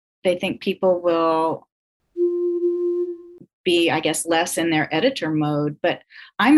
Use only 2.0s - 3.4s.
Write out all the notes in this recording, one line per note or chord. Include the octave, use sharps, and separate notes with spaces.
F4
F4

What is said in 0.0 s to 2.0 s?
they think people will